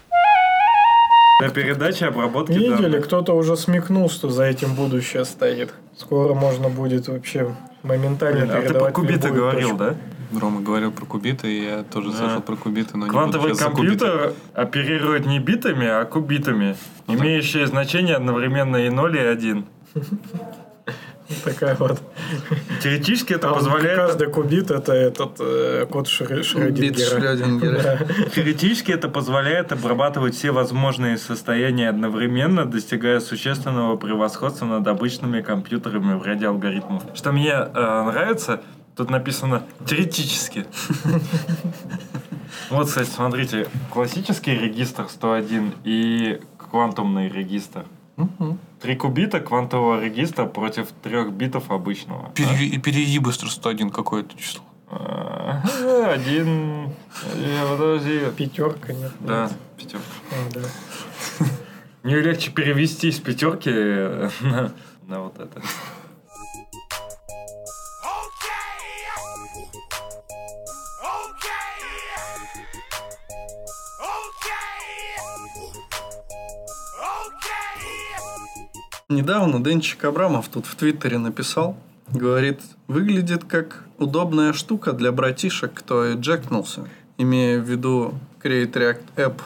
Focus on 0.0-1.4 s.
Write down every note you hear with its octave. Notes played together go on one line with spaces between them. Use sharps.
F5
G#5
F#5
G#5
A#5
G#5
A#5
A#5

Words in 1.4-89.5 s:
Для передачи обработки Видели, данных. кто-то уже смекнул, что за этим будущее стоит. Скоро можно будет вообще моментально Блин, а ты передавать про кубиты говорил, точку. да? Рома говорил про кубиты, и я тоже Да. слышал про кубиты, но Квантовый не буду компьютер оперирует не битами, а кубитами, имеющие значение одновременно и 0, и 1. Такая вот. Теоретически это Там позволяет... Каждый кубит это этот э, код Шрё- Шрёдингера. Шрёдингера. Теоретически это позволяет обрабатывать все возможные состояния одновременно, достигая существенного превосходства над обычными компьютерами в ряде алгоритмов. Что мне э, нравится, тут написано теоретически. Вот, кстати, смотрите, классический регистр 101 и квантумный регистр. Три кубита квантового регистра против трех битов обычного. Пере- переведи быстро 101 какое-то число. Один... э, Подожди. Пятерка, нет? Да, пятерка. А, да. Мне легче перевести с пятерки э, на, на вот это. Недавно Денчик Абрамов тут в Твиттере написал, говорит, выглядит как удобная штука для братишек, кто эджектнулся, имея в виду Create React App,